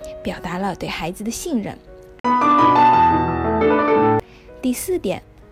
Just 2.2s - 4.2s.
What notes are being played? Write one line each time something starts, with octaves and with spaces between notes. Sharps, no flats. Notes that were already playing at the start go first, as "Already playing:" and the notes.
B3 B5
D4 D6
B2 B5
B3 A5
E2 A5
B2
E2
A3
D4 A4
B4
D4 D5
A4
A2